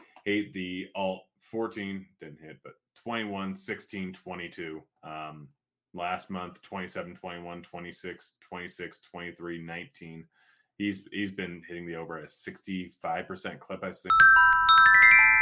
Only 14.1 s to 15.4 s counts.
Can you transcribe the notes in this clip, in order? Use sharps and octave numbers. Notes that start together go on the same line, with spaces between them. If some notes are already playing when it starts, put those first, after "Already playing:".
Already playing: E6
G6
B5
G6
E6
G6
E6 A6
B6
E6 C7
D7
A5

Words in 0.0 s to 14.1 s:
hate the alt 14, didn't hit, but 21, 16, 22. Um, last month 27 21 26 26 23 19 he's he's been hitting the over a 65% clip i